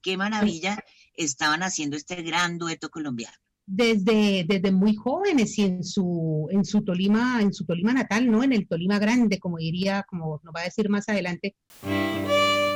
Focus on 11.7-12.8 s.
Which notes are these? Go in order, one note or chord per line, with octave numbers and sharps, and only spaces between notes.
G2 E4
D5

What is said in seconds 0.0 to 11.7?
Qué maravilla estaban haciendo este gran dueto colombiano. Desde, desde muy jóvenes y en su, en su Tolima, en su Tolima natal, ¿no? En el Tolima grande, como diría, como nos va a decir más adelante